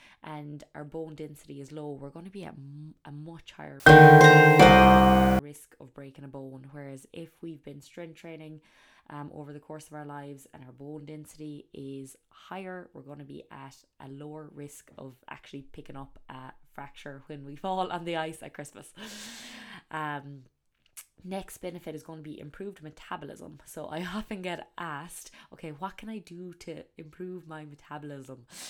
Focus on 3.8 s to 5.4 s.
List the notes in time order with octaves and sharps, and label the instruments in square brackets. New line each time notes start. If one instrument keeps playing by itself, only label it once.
[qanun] D3 D#3 [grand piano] G6
[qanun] C5 A#5
[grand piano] C2 C5 F#5 [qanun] D5 D#5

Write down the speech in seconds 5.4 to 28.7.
risk of breaking a bone. Whereas if we've been strength training um, over the course of our lives and our bone density is higher, we're going to be at a lower risk of actually picking up a fracture when we fall on the ice at Christmas. Um, next benefit is going to be improved metabolism. So I often get asked, okay, what can I do to improve my metabolism,